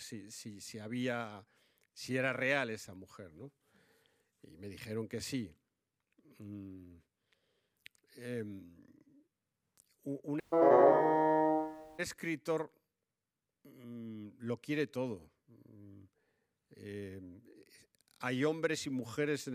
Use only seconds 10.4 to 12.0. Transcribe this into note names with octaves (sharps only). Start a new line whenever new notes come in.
E3
C#3
B2
C#3
D#3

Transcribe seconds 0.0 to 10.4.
si, si, había, si era real esa mujer, ¿no? Y me dijeron que sí. Mm, em, un